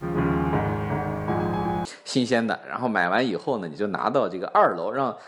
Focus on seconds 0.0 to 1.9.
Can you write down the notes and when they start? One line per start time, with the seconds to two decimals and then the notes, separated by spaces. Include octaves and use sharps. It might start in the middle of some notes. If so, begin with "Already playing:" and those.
Already playing: D#2 C#3 F3 G#3 G5
0.15 D#2 C#3 F3 G#3
0.52 G#1 G#2 D#3
0.90 G#1 G#2 D#3
1.28 A#1 G#2 F3 G#5
1.40 G#5
1.54 G#5
1.65 F3 G5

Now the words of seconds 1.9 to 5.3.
新鲜的。然后买完以后呢，你就拿到这个二楼，让